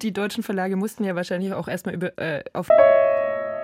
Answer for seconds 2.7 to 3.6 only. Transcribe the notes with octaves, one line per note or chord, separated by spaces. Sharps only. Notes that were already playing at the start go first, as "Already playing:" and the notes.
Already playing: D#5 E5
C#5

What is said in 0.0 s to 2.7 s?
die deutschen Verlage mussten ja wahrscheinlich auch erstmal über, äh, auf